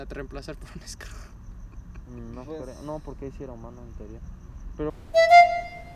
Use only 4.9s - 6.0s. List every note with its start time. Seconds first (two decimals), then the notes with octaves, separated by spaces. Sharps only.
5.15 E5
5.30 F5